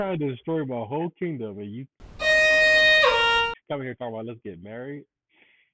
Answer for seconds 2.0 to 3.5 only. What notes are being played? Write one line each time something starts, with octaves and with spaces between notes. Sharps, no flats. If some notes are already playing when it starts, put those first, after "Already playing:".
D#5
A#4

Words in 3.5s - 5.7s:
come here talking about let's get married.